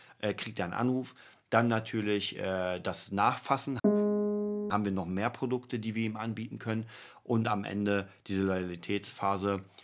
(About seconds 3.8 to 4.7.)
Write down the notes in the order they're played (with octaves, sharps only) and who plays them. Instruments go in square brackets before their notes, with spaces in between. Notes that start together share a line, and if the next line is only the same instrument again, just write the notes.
[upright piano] G#3